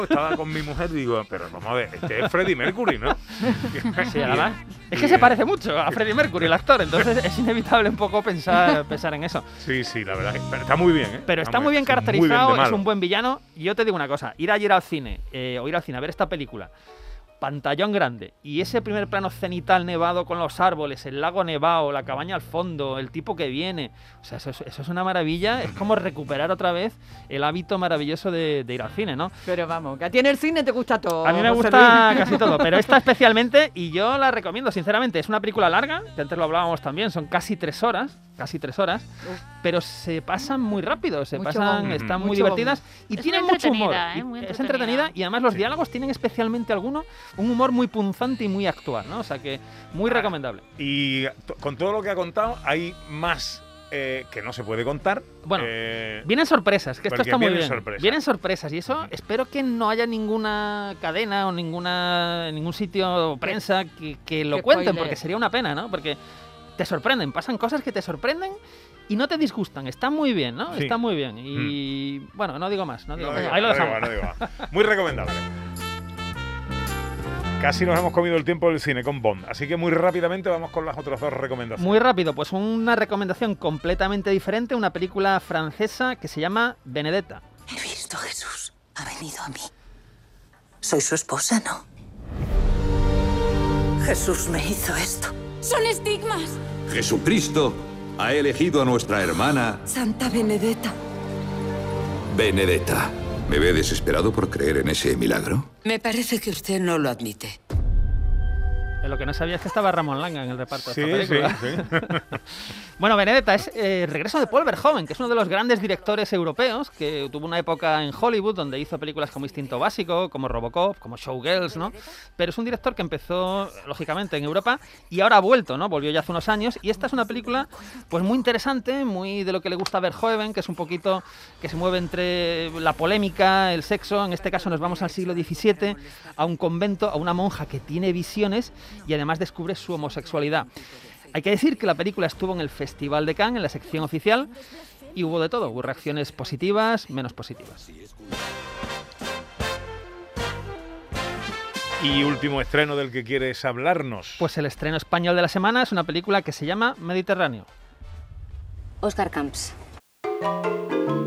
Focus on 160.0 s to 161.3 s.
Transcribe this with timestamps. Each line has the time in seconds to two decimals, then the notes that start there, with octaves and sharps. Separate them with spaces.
160.24 F4 F#4 G#4 F#5
160.41 F3 D#5 G5 B5 D6
160.64 F4 G#4 A4 E5 A5 C6
160.89 C4 D#4 F4 G4 A#4 C5
161.07 D3 A3 E4 C6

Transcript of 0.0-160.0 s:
Estaba con mi mujer y digo, pero vamos a ver, este es Freddie Mercury, ¿no? Sí, además. Es que se parece mucho a Freddie Mercury, el actor, entonces es inevitable un poco pensar, pensar en eso. Sí, sí, la verdad. Pero está muy bien, ¿eh? Pero está muy bien caracterizado, es un buen villano. Y yo te digo una cosa, ir ayer al cine, eh, o ir al cine a ver esta película, pantallón grande, y ese primer plano cenital nevado con los árboles, el lago nevado, la cabaña al fondo, el tipo que viene, o sea, eso es, eso es una maravilla, es como recuperar otra vez el hábito maravilloso de, de ir al cine, ¿no? Pero vamos, que a ti en el cine te gusta todo. A mí me gusta casi todo, pero esta especialmente, y yo la recomiendo, sinceramente. Es una película larga, que antes lo hablábamos también, son casi tres horas, casi tres horas, Uf. pero se pasan muy rápido, se Mucho pasan, están muy divertidas y Es tienen mucho humor. entretenida, ¿eh? Muy es entretenida. entretenida y además los Sí. diálogos tienen especialmente alguno un humor muy punzante y muy actual, ¿no? O sea que muy Ah. recomendable. Y con todo lo que ha contado, hay más eh, que no se puede contar. Bueno, Eh, Vienen sorpresas, que esto está muy bien. sorpresas. Vienen sorpresas y eso Ujú. espero que no haya ninguna cadena o ninguna ningún sitio o prensa que, que lo que cuenten, spoilee. porque sería una pena, ¿no? Porque te sorprenden, pasan cosas que te sorprenden y no te disgustan. Está muy bien, ¿no? Sí. Mm. Está muy bien. Y bueno, no digo más, no digo no más. digo Ahí lo no dejamos. digo más, no digo más. Muy recomendable. Casi nos hemos comido el tiempo del cine con Bond, así que muy rápidamente vamos con las otras dos recomendaciones. Muy rápido, pues una recomendación completamente diferente, una película francesa que se llama Benedetta. He visto a Jesús. Ha venido a mí. Soy su esposa, ¿no? Jesús me hizo esto. Son estigmas. Jesucristo ha elegido a nuestra hermana Santa Benedetta. Benedetta. ¿Me ve desesperado por creer en ese milagro? Me parece que usted no lo admite. Eh, Lo que no sabía es que estaba Ramón Langa en el reparto Sí, de esta sí, película. sí. Bueno, Benedetta es eh, el regreso de Paul Verhoeven, que es uno de los grandes directores europeos, que tuvo una época en Hollywood donde hizo películas como Instinto Básico, como Robocop, como Showgirls, ¿no? Pero es un director que empezó, lógicamente, en Europa y ahora ha vuelto, ¿no? Volvió ya hace unos años y esta es una película, pues muy interesante, muy de lo que le gusta a Verhoeven, que es un poquito que se mueve entre la polémica, el sexo, en este caso nos vamos al siglo XVII, a un convento, a una monja que tiene visiones y además descubre su homosexualidad. Hay que decir que la película estuvo en el Festival de Cannes, en la sección oficial, y hubo de todo. Hubo reacciones positivas, menos positivas. Y último estreno del que quieres hablarnos. Pues el estreno español de la semana es una película que se llama Mediterráneo. Oscar Camps,